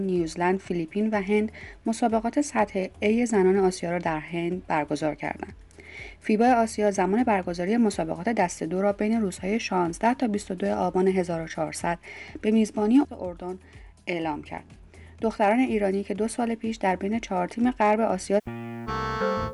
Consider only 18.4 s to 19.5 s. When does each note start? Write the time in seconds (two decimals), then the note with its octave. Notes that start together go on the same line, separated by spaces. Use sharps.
18.47 A#2
18.88 C2 A3 A#3
19.21 G3 A4 C5
19.37 A#1 D#2 A2